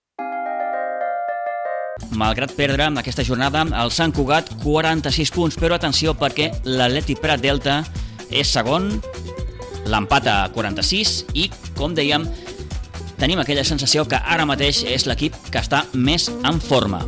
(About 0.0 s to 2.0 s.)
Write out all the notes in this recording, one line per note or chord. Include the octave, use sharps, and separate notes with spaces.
C4 D#4 G4 F5 G#5
F5 G#5
D#5 G5
D5 F5
C5 D#5
D5 F5
D5 F5
D5 F5
C5 D#5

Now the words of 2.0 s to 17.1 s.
malgrat perdre aquesta jornada, el Sant Cugat 46 punts, però atenció perquè l'Atleti Prat Delta és segon, l'empat a 46 i, com dèiem, tenim aquella sensació que ara mateix és l'equip que està més en forma.